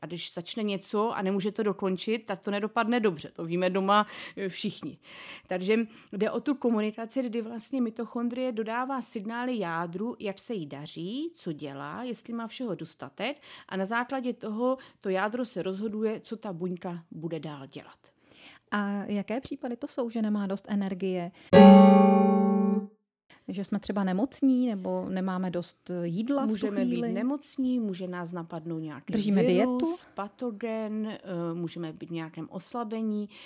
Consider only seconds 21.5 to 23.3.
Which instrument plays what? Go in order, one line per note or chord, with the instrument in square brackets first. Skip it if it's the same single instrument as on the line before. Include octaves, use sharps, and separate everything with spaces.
[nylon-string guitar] G3 A3 G4 G#4 C#5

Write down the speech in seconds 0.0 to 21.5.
A když začne něco a nemůže to dokončit, tak to nedopadne dobře. To víme doma e, všichni. Takže jde o tu komunikaci, kdy vlastně mitochondrie dodává signály jádru, jak se jí daří, co dělá, jestli má všeho dostatek a na základě toho to jádro se rozhoduje, co ta buňka bude dál dělat. A jaké případy to jsou, že nemá dost energie?